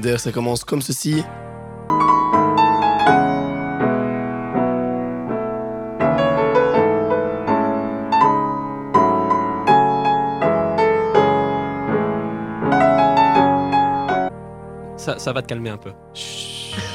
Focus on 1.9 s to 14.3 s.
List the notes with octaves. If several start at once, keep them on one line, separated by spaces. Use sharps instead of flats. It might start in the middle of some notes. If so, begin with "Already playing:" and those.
Already playing: D#2 D#3 G#3 D#4 B5
C#6
B5
G#2 D#3 A3 E4 B5
A5
G#5
G#5
E2 C#3 G#3 C#4 E4 F#5
B2 G#3 B3 E4
B2 F#3 B3 E4
B2 A3 E4
D#2 C#3 E3 E5
C#5
A4
B4
G#2 E3 A3 E4 A4
B4
A2 G#3 C#4 E4 A5
A5
C#3 G#3 D#4 B5
G#2 F#3 A3 C#4 E4 B5
B5
C#3 F#3 A3 G#5
G#5
F#2 E3 G#3 E5
A4
F#2 C#3 E3 G#3 C#4 G#4
A2 E3 G#3
E2 C#3 G#3 C#4
F#5
E5
G#5
A5
F#2 C#3 F#3 C#4 G#5
G#5
F#3 C#4 E4 F#5